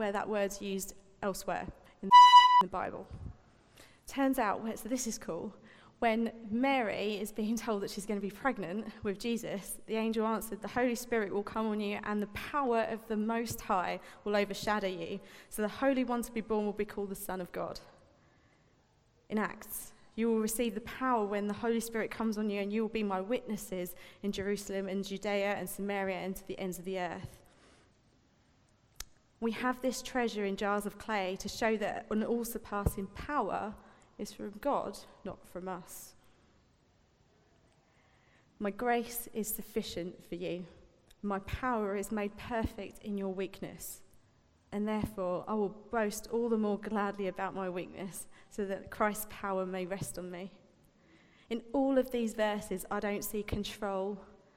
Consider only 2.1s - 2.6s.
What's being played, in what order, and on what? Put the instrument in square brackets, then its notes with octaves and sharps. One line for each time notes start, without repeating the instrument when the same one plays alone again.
[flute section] B5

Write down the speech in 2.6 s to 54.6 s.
the Bible. Turns out, so this is cool. When Mary is being told that she's going to be pregnant with Jesus, the angel answered, The Holy Spirit will come on you, and the power of the Most High will overshadow you. So the Holy One to be born will be called the Son of God. In Acts, you will receive the power when the Holy Spirit comes on you, and you will be my witnesses in Jerusalem and Judea and Samaria and to the ends of the earth. We have this treasure in jars of clay to show that an all surpassing power is from God, not from us. My grace is sufficient for you. My power is made perfect in your weakness. And therefore, I will boast all the more gladly about my weakness, so that Christ's power may rest on me. In all of these verses, I don't see control